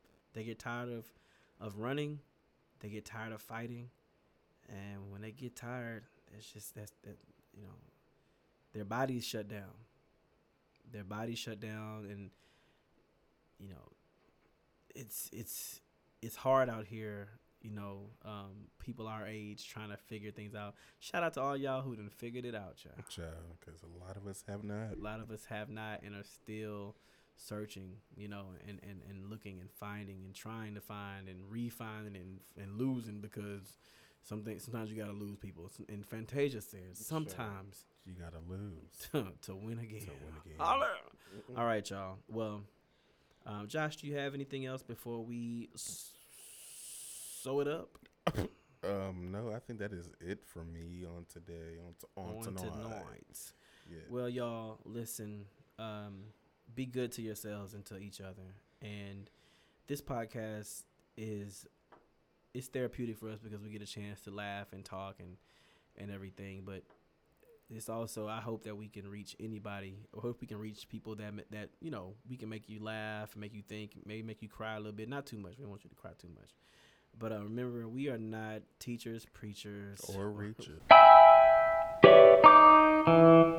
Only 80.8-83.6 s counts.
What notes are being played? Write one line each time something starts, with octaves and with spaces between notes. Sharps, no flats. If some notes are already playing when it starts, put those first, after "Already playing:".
E5 G5 G#5 B5 E6
G4 B4 C#5 D5 E5
D#4 D6 G6
E3